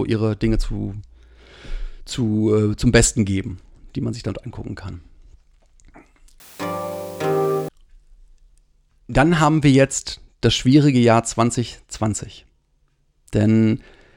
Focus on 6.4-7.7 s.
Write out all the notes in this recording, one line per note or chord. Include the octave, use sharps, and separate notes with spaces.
G2 F3 D5
D#3 C4 G4